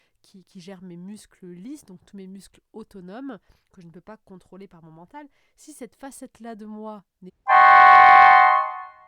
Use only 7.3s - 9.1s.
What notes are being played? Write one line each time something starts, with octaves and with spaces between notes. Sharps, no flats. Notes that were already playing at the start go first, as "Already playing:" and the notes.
D#5 F#5 G5 A5 C6 C#6